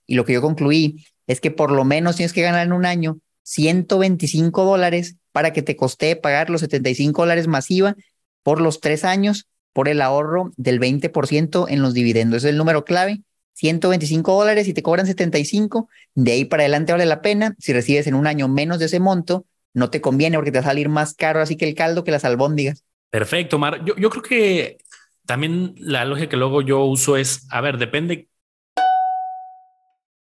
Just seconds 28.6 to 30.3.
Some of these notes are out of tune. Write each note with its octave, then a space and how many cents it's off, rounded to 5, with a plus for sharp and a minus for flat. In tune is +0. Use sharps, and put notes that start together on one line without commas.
F#5 +15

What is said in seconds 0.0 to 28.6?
Y lo que yo concluí es que por lo menos tienes que ganar en un año 125 dólares para que te coste pagar los 75 dólares más IVA por los tres años por el ahorro del 20% en los dividendos. Ese es el número clave. 125 dólares y te cobran 75. De ahí para adelante vale la pena. Si recibes en un año menos de ese monto, no te conviene porque te va a salir más caro así que el caldo que las albóndigas. Perfecto, Mar. Yo, yo creo que también la lógica que luego yo uso es, a ver, depende